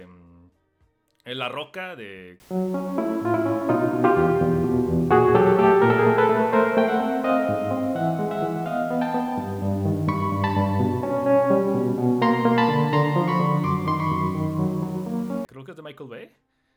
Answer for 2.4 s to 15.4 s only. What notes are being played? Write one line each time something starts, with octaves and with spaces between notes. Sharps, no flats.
F#3
C#4
A3 E4
A2 F4
E4
C#4
B2 D#4 F4
B2
F4 G4
E2
E2
B2
E2
A#2 F#4 G#4
F#3 G4 A4
A3 G4 A4
A#2 A#4
A4
G#4 A#4
A3
A4 B4
A3
A3 A#4 C5
A3 G5
E5 F#5
C4
C4 D#5 F5
G#2
C4
E3 E5 F#5
G#3
E5 F#5
E3
B3 D#5 F5
B3
G5 A5
B3
G2
G2
D#3
G2 B5 C#6
G2
A5 B5
G2
B2
C#4
C#4
G3
B2
B2
A#3 A#5 C6
A#3
A5 B5
D3
D3 A#5 C6
F3
B5 C#6
D3
F#2 C6 D6
D#3 C6
B5 C#6
F#2
D#3
F#3
F#3
A#3
C#4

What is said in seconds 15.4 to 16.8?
Creo que es de Michael Bay.